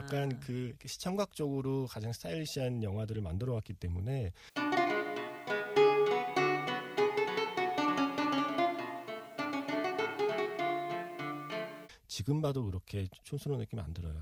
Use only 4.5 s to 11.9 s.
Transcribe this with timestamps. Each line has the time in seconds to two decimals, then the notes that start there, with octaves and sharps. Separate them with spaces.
4.56 B2 D4
4.72 F#4
4.77 F4
4.87 G#3 B3
5.16 B2
5.47 G#3 B3
5.76 D3 G#4
6.06 F#3 B3
6.36 D3 F#4
6.67 F#3 B3
6.97 B2 G#4
7.17 A4
7.27 F#3 B3
7.37 A4
7.57 B2 F#4
7.78 D4
7.88 F#3 B3
7.97 C#4
8.18 B2 D4
8.32 C#4
8.38 D4
8.48 A3
8.58 F4
8.78 B2
9.08 A3
9.38 A2 D4
9.53 C#4
9.68 F#3 D4
9.72 A3
9.84 F#4
9.98 A2 A4
10.19 G#4
10.29 F#3 A3
10.38 F#4
10.59 D3 F4
10.89 F3 A3
11.19 D3
11.50 F3 A3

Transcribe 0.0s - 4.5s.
약간 그 시청각적으로 가장 스타일리시한 영화들을 만들어 왔기 때문에